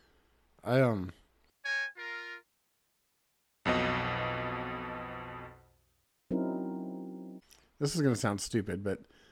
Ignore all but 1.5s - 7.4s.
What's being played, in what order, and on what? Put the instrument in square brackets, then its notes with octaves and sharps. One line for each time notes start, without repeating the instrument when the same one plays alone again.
[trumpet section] A#4 C#5 G5 G#5
F4 A#4
[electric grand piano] B1 F2 B2 D#5
[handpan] F#3 C4 C#4 D#4 E4 A#4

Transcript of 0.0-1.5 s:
I um,